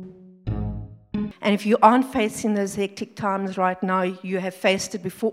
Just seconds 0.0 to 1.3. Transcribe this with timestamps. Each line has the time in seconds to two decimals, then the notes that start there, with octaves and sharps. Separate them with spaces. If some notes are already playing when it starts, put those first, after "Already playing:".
Already playing: F#3
0.47 A1 G#2
1.14 G#3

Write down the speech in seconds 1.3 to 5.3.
And if you aren't facing those hectic times right now, you have faced it before,